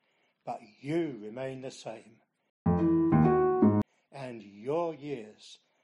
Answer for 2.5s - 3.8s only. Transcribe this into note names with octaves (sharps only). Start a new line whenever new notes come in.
F2
E3
D#2
F#4
G#2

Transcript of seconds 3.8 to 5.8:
and your years